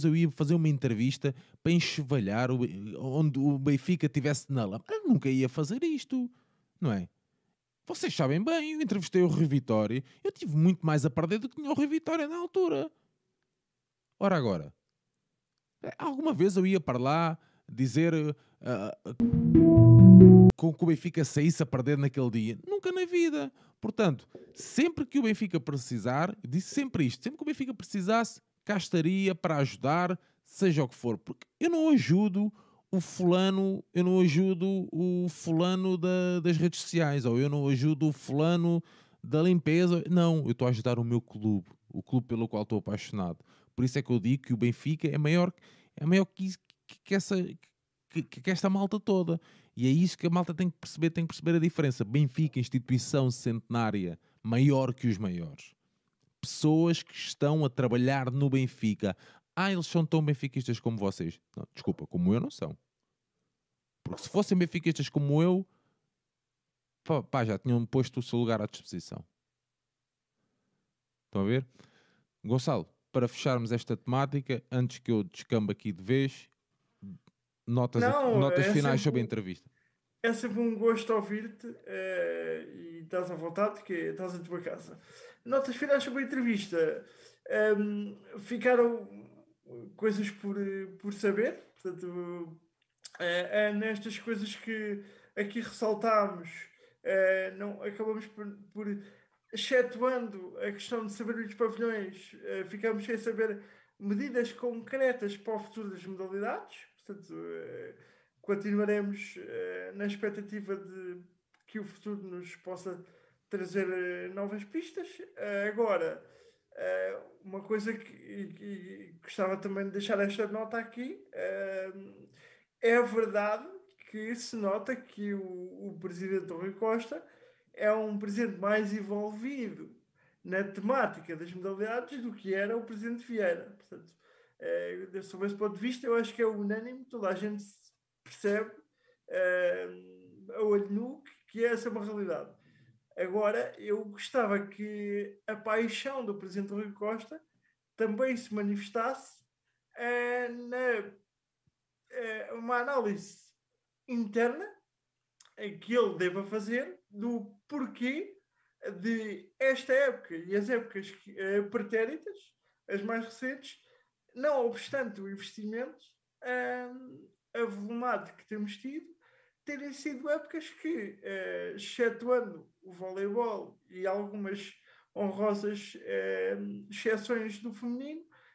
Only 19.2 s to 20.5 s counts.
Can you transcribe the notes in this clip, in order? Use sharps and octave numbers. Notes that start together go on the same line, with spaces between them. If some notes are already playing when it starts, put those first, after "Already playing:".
Already playing: A#3
E3
E4
A#2
F#3
F#4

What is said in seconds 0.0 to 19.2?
eu ia fazer uma entrevista para enxovalhar o, onde o Benfica estivesse na lama. Eu nunca ia fazer isto, não é? Vocês sabem bem, eu entrevistei o Rui Vitória, eu tive muito mais a perder do que tinha o Rui Vitória na altura. Ora agora, alguma vez eu ia para lá dizer uh,